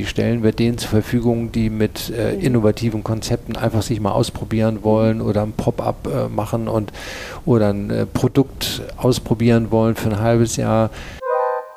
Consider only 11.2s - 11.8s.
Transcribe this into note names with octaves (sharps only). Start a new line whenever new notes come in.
B4 C5 D#5 G5 A5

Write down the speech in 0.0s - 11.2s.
stellen wir denen zur Verfügung, die mit äh, innovativen Konzepten einfach sich mal ausprobieren wollen oder ein Pop-up äh, machen und oder ein äh, Produkt ausprobieren wollen für ein halbes Jahr.